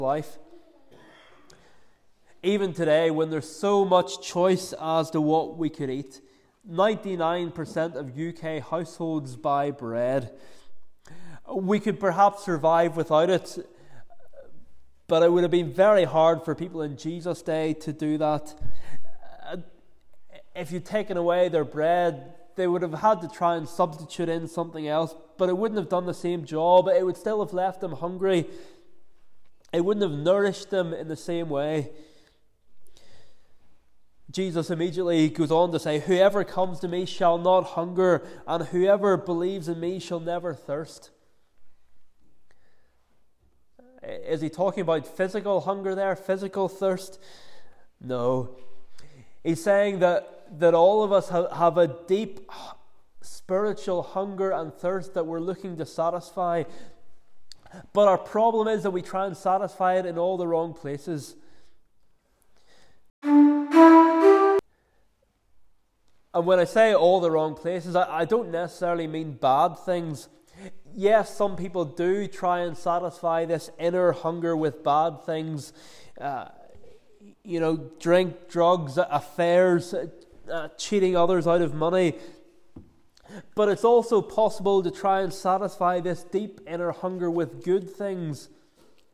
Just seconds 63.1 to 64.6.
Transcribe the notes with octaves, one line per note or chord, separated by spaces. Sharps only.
D4
E4
G4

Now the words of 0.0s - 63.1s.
life. Even today, when there's so much choice as to what we could eat, 99% of UK households buy bread. We could perhaps survive without it, but it would have been very hard for people in Jesus' day to do that. If you'd taken away their bread, they would have had to try and substitute in something else, but it wouldn't have done the same job. It would still have left them hungry. It wouldn't have nourished them in the same way. Jesus immediately goes on to say, Whoever comes to me shall not hunger, and whoever believes in me shall never thirst. Is he talking about physical hunger there, physical thirst? No. He's saying that, that all of us have, have a deep spiritual hunger and thirst that we're looking to satisfy. But our problem is that we try and satisfy it in all the wrong places.